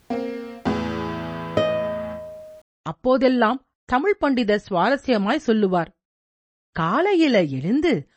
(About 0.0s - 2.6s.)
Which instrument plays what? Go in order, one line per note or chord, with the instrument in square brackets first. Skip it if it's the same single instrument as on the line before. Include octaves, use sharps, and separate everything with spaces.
[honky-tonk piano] A#3 C4
E2 A2 E3
[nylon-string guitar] D#5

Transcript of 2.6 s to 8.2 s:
அப்போதெல்லாம் தமிழ் பண்டிதர் சுவாரஸ்யமாய் சொல்லுவார் காலையில எழுந்து